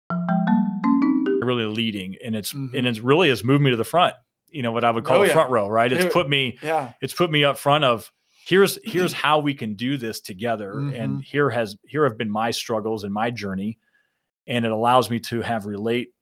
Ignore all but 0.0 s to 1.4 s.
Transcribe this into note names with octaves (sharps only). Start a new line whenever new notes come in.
F3
F3 G#3
G3 A#3
A#3 C#4
C4 D#4
G4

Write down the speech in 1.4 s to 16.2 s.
really leading? And it's Mhm. and it's really has moved me to the front. You know what I would call Oh, the yeah. front row, right? It's It- put me Yeah. it's put me up front of here's here's how we can do this together Mhm. and here has here have been my struggles and my journey and it allows me to have relate